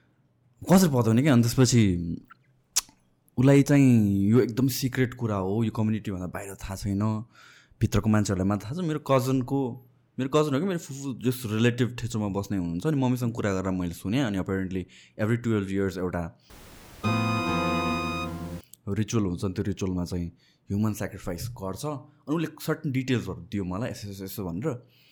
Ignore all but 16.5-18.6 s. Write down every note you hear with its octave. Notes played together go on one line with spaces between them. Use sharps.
A2 F3 B3 D#6
F2 E3